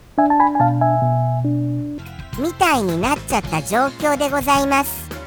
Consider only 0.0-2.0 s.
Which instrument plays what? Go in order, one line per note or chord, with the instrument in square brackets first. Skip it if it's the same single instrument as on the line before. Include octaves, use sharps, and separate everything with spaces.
[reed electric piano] D4 E5 G#5
A5
G#5 B5
G#5
B2 F5 A5
E5 G#5
B2
D4